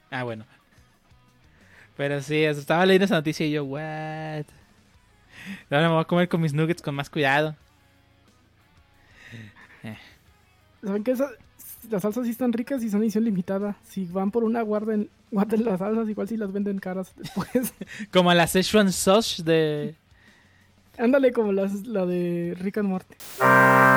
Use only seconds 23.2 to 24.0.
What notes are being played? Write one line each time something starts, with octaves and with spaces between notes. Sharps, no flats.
C3 G3 C4 A#4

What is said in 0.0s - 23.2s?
Ah, bueno. Pero sí, estaba leyendo esa noticia y yo, what? Ahora me voy a comer con mis nuggets con más cuidado. ¿Saben qué? Esa- las salsas sí están ricas y son edición limitada. Si van por una, guarden, guarden las salsas, igual si las venden caras después. Como la Szechuan sauce de... Ándale como las, la de Rick and Morty.